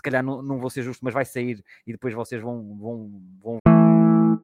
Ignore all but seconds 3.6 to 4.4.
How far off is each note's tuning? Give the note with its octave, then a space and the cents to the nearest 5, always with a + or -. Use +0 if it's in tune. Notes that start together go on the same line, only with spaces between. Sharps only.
E3 +0 A3 +0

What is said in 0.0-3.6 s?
calhar não, não vou ser justo, mas vai sair, e depois vocês vão, vão, vão